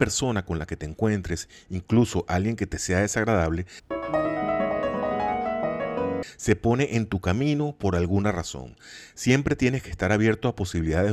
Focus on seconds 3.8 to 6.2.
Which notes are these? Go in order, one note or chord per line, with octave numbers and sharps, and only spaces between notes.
E4 C#5
C#5
D#3
D#5
E4 E5
F#5
G#3
E5
G#3 C#5
D#5
B3
C#5
G#3 B4
D#5
G#3 F#5
G#5
A#3 F#5
A#3 E5
E3 D#5
A#3 C#5
F#2 B4